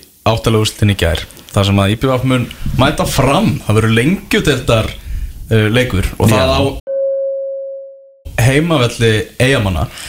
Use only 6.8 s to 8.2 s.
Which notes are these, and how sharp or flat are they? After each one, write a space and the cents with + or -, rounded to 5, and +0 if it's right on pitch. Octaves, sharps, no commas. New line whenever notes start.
C#5 -35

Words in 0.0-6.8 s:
áttalagustin í gær. Þar sem að IBVF mun mæta fram. Það verður lengjudeldar uh, leikur og það á